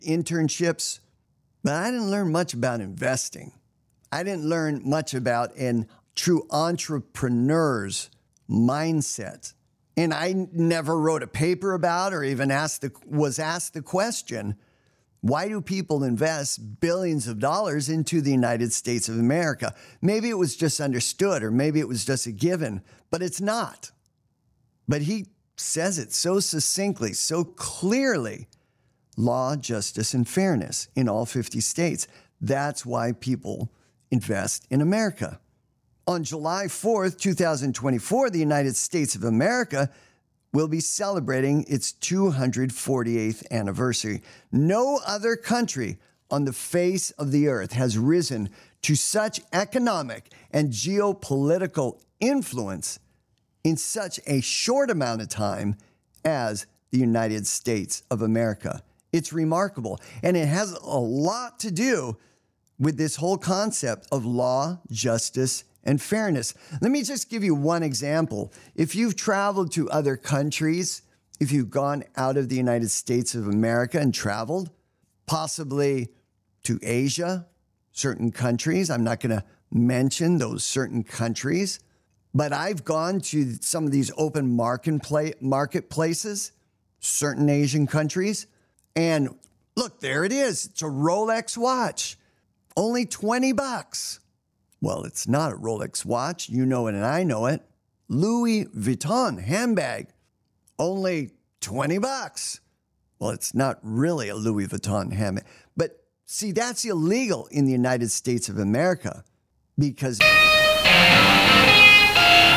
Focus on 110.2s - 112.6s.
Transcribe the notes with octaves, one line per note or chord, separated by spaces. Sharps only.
D#5
F3 F#3
B1 G2
A#2 C4
G#4
A2 F5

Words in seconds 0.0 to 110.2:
internships, but I didn't learn much about investing. I didn't learn much about an true entrepreneur's mindset. And I never wrote a paper about or even asked the, was asked the question, why do people invest billions of dollars into the United States of America? Maybe it was just understood or maybe it was just a given, but it's not. But he says it so succinctly, so clearly law, justice, and fairness in all 50 states. That's why people invest in America. On July 4th, 2024, the United States of America will be celebrating its 248th anniversary. No other country on the face of the earth has risen to such economic and geopolitical influence in such a short amount of time as the United States of America. It's remarkable. And it has a lot to do with this whole concept of law, justice, and fairness. Let me just give you one example. If you've traveled to other countries, if you've gone out of the United States of America and traveled, possibly to Asia, certain countries, I'm not going to mention those certain countries, but I've gone to some of these open market marketplaces, certain Asian countries, and look, there it is. It's a Rolex watch, only 20 bucks. Well, it's not a Rolex watch. You know it and I know it. Louis Vuitton handbag, only 20 bucks. Well, it's not really a Louis Vuitton handbag. But see, that's illegal in the United States of America because